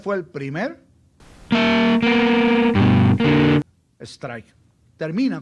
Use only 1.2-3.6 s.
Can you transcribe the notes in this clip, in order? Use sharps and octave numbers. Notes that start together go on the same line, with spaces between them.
A#3 E5
A#3 B3
G2 B2
D3 A#3